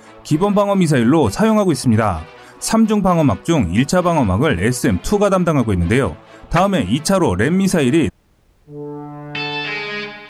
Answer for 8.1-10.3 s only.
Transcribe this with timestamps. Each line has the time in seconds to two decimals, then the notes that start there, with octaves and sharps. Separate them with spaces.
8.68 D3
9.36 A4
9.65 G#3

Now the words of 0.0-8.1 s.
기본 방어 미사일로 사용하고 있습니다. 3중 방어막 중 1차 방어막을 SM2가 담당하고 있는데요. 다음에 2차로 램 미사일이